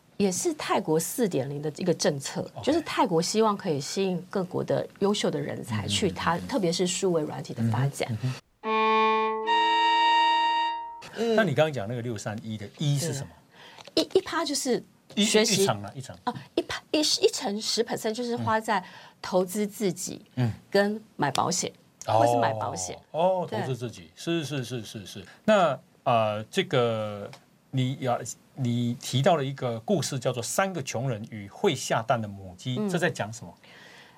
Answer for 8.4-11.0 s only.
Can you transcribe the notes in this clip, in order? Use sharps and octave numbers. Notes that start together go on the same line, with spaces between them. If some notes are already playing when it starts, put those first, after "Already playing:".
A3
E4 A#5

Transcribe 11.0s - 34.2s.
那你刚刚讲那个六三一的一是什么？一一趴就是 学习一层啊，一层啊，一趴一一层十 percent 就是花在 投资自己，嗯，跟买保险，或是买保险哦，投资自己是是是是是。那呃，这个你要。你提到了一个故事，叫做《三个穷人与会下蛋的母鸡》，这在讲什么？